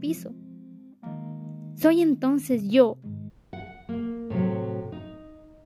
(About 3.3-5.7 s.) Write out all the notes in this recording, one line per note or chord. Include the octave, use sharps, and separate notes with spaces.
F#5
A#3
A2 C3 F#3
D#4